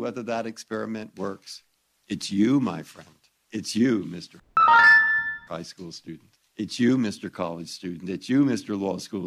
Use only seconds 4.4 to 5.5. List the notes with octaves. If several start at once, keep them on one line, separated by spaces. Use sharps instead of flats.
E6
D#6
A#5
F6
A6